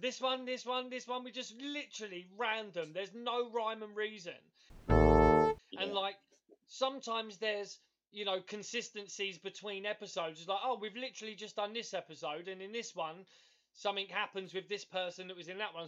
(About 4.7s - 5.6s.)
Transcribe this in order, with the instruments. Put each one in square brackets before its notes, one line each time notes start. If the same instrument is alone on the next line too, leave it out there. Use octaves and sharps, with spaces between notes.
[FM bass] A1 [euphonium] D#2 [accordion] A4